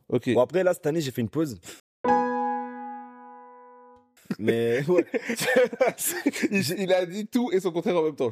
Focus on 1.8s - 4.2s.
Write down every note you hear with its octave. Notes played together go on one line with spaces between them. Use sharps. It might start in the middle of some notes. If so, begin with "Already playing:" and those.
B3 G#5